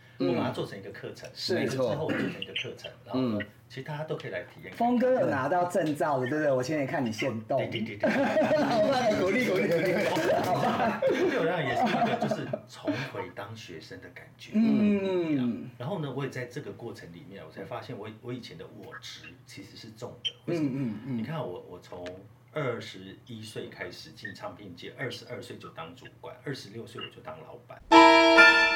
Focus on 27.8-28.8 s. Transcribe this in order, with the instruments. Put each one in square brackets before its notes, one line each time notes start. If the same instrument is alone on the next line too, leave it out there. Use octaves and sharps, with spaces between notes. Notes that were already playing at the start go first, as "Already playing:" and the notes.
[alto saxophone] E4 [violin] A#4 [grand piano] A5 B5
[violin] A5 [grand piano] F6 A6 D7